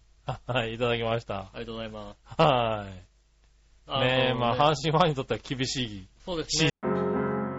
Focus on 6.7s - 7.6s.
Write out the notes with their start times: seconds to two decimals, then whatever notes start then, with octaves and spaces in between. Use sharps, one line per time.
6.83 F#2 C#3 F#3 G#3 C4
7.13 F#2 C#3 F#3 C4